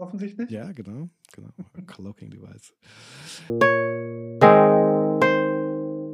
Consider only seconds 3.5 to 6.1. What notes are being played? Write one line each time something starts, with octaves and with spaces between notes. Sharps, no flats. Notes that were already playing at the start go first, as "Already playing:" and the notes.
Already playing: A#2
C#5
D#3 G#3 C4 D#4
C5